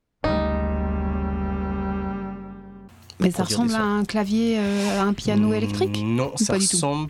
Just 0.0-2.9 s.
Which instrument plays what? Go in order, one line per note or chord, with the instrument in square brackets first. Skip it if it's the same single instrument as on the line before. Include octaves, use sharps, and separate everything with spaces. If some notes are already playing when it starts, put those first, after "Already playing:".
[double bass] F#1 G3 [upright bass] D2 [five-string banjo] D#4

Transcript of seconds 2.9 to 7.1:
Mais ça ressemble à un clavier, euh, à un piano Mm, électrique Non, ça ressemble